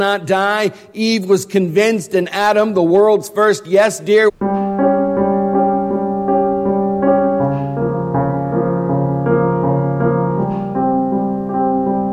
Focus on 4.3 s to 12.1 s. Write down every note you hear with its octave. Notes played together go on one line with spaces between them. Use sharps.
G3
C#4 G4
G3
C#4 G4
G3
C#4 G4
G3
C#4 G4
C#3
F3 A#3
C#3
F3 A#3
C#3
F3 A#3
C#3
F3 A#3
G3
C4 G4
G3
C4 G4
G3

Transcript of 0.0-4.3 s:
not die? Eve was convinced and Adam, the world's first, yes dear,